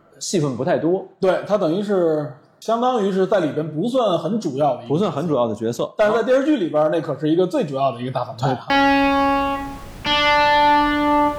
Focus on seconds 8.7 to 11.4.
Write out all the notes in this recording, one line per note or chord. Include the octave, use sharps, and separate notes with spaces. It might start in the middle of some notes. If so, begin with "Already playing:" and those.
Already playing: C#4
D4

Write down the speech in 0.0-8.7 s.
戏份不太多，对他等于是相当于是在里边不算很主要的一个，不算很主要的角色。但是在电视剧里边那可是一个最主要的一个大反派啊。